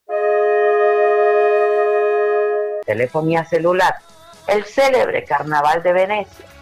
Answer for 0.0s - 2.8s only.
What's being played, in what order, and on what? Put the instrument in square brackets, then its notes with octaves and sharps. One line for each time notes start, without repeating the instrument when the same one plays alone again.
[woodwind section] F4 G#4 D#5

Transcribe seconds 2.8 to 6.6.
telefonía celular, el célebre Carnaval de Venecia,